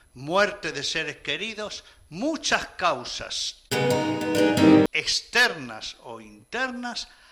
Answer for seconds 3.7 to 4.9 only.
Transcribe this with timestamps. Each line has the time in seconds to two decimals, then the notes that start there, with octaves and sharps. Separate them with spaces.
3.71 C#3 G#3 B3
3.90 D#4
4.21 B3
4.35 D4 D#4 G#4
4.57 D#3 G3 C4 C#4 E4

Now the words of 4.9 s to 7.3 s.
externas o internas